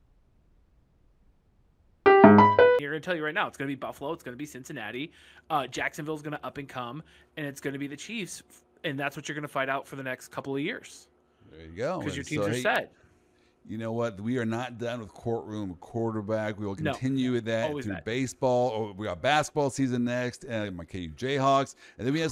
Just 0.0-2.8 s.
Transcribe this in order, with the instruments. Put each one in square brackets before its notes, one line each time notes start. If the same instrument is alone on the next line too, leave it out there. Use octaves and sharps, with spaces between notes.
[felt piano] G4
G#2
B5
B4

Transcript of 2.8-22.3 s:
you're going to tell you right now it's going to be Buffalo, it's going to be Cincinnati, uh, Jacksonville's going to up and come, and it's going to be the Chiefs, and that's what you're going to fight out for the next couple of years. There you go. Because your teams so, are hey, set you know what? We are not done with courtroom quarterback. We will continue no, with that through that. baseball. Oh, we got basketball season next, and my KU Jayhawks, and then we have